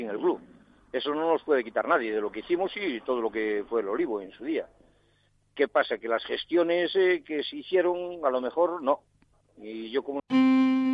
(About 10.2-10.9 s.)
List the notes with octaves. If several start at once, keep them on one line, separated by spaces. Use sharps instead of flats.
C4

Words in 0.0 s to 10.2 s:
en el club. Eso no nos puede quitar nadie de lo que hicimos y todo lo que fue el Olivo en su día. ¿Qué pasa? Que las gestiones eh, que se hicieron, a lo mejor no. Y yo como